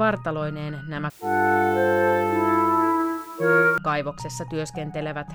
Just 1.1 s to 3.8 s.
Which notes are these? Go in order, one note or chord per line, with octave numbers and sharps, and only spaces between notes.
G2 F4 A4 F#5
C5
E4
E3 F4 A#4 C#5